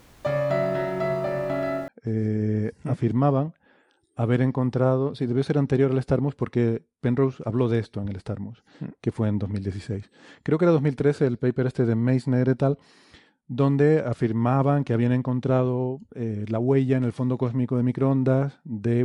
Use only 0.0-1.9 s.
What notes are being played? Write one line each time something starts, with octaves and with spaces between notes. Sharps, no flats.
C#3 D5
F#3 E5
F#3 E5
C#3 E5
C#3 D5
C#4 E5
E5